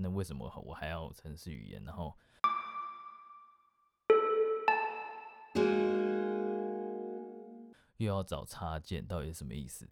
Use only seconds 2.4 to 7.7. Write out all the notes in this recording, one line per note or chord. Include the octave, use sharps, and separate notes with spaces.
D6
A4
A5
G#3 A#3 D#4 F#4 G#4